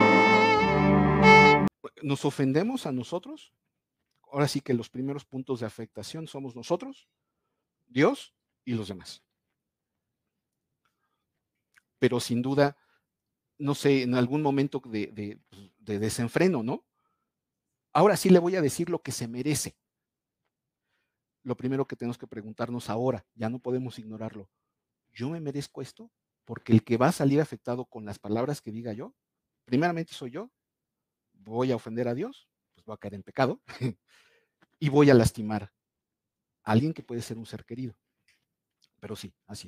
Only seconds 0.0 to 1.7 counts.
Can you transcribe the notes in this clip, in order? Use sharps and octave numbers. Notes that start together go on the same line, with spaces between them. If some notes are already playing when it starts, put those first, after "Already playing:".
Already playing: A2 G3 C4 D#4 A4
D2 D3 G3
A4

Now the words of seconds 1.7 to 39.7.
nos ofendemos a nosotros. Ahora sí que los primeros puntos de afectación somos nosotros, Dios y los demás. Pero sin duda, no sé, en algún momento de, de desenfreno, ¿no? Ahora sí le voy a decir lo que se merece. Lo primero que tenemos que preguntarnos ahora, ya no podemos ignorarlo. ¿Yo me merezco esto? Porque el que va a salir afectado con las palabras que diga yo primeramente soy yo, voy a ofender a Dios, pues voy a caer en pecado y voy a lastimar a alguien que puede ser un ser querido. Pero sí, así